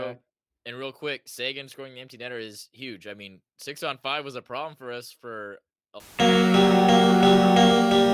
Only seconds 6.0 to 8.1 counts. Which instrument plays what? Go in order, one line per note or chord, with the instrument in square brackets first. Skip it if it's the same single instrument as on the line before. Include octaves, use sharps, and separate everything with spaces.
[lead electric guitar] F#3 [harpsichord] A#3
[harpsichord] G3
A#3
G3
A#3
G3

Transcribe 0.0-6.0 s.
real, and real quick, Seguin scoring the empty netter is huge. I mean, six on five was a problem for us for a